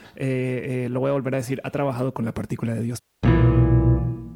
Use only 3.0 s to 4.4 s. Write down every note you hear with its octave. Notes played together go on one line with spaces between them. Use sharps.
B1 A#2 E3